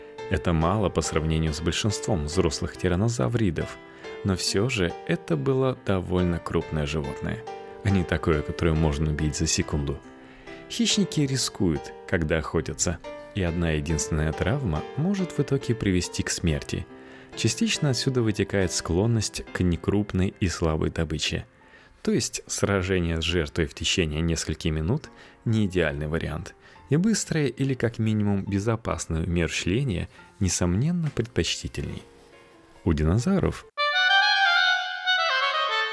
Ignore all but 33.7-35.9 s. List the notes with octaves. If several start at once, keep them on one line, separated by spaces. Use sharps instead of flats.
D5
F#5
G5
G#5
G5
F5
F#5
F#5
E5
C5
C#5
D#5
A4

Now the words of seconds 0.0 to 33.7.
это мало по сравнению с большинством взрослых тиранозавридов, но все же это было довольно крупное животное, а не такое, которое можно убить за секунду. Хищники рискуют, когда охотятся, и одна единственная травма может в итоге привести к смерти. Частично отсюда вытекает склонность к некрупной и слабой добыче. То есть сражение с жертвой в течение нескольких минут– не идеальный вариант– и быстрое или как минимум безопасное умерщвление, несомненно, предпочтительней. У динозавров